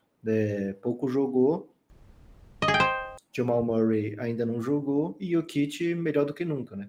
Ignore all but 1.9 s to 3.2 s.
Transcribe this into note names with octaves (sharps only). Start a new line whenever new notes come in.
D#5
G#4
G5
C5